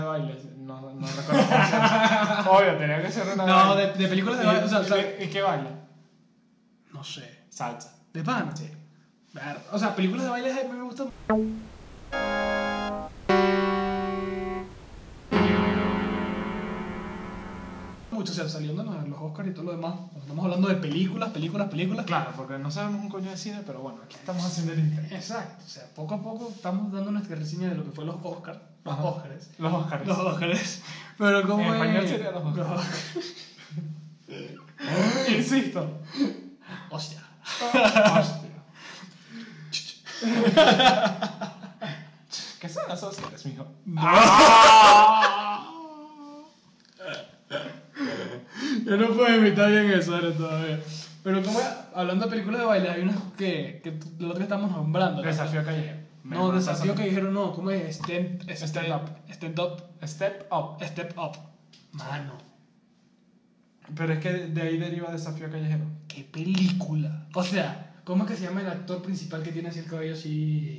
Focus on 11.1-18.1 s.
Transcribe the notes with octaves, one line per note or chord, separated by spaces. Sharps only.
A3
G#3 C4 D#4 A#4 C#5 F5 G#5
G3 F#4
F2 A2 F#3 G#3 C4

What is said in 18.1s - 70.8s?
mucho, o sea, saliendo en los Oscars y todo lo demás. Estamos hablando de películas, películas, películas. Claro, porque no sabemos un coño de cine, pero bueno, aquí estamos haciendo el intento. Exacto, o sea, poco a poco estamos dando nuestra reseña de lo que fue los Oscars. Los Ajá. Oscars. Los Oscars. Los Oscars. Pero como En español es- sería los Oscars. Oscars. Insisto. Hostia. Hostia. ¿Qué son los Oscars, mijo? Yo no puedo imitar bien eso ahora todavía. Pero como hablando de películas de baile, hay unas que, que lo otro que estamos nombrando. ¿no? Desafío callejero. No, desafío que dijeron no, ¿cómo es? Stand, Stand stand up. Stand up. Step up. Step up. Mano, Pero es que de ahí deriva desafío callejero. qué película. O sea, ¿cómo es que se llama el actor principal que tiene así el cabello así?